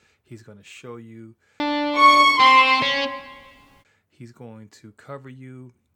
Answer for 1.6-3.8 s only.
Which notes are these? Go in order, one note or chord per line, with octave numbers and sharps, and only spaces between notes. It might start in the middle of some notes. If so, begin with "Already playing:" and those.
Already playing: D4
C#6
C4 C6
C#4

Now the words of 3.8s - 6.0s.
He's going to cover you